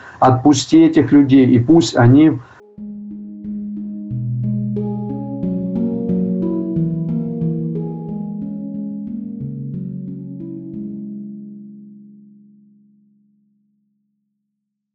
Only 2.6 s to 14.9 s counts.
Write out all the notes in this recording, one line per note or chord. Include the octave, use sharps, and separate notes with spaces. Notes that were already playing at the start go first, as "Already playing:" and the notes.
Already playing: G#4
G#3
D#4
G#3
D#4
B2
G#3
G#4
C#4
F#3
A#3
F#3
E4
E3
A#3
E3
G#4
G#3
C#4
G#3
A#3
C#3
F#3
C#4
E4
G#3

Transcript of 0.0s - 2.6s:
отпусти этих людей, и пусть они